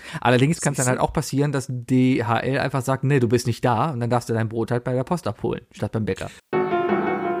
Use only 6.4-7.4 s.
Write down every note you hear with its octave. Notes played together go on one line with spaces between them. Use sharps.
G#1 F#4
F4
G2 E3 A3 F#4
F#4
F4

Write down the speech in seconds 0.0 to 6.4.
Allerdings kann es dann halt auch passieren, dass DHL einfach sagt, nee, du bist nicht da und dann darfst du dein Brot halt bei der Post abholen, statt beim Bäcker.